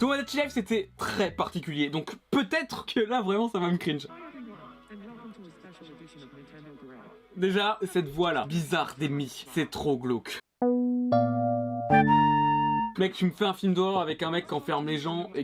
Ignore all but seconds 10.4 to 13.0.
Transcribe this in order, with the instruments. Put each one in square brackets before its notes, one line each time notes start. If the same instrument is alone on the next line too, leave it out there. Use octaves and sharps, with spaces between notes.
[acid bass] B3
[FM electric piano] A#2 D5 F5
[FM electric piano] G1 A3 A6 [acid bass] D3 [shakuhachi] G5
[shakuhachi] A#5